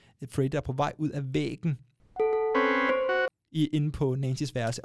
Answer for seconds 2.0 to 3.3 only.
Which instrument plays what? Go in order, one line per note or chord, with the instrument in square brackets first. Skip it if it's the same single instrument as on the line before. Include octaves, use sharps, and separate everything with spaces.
[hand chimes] A4 F#5
A4
[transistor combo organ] C4 C#4 B4
[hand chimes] C5
[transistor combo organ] F#4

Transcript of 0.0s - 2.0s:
Freddy er på vej ud af væggen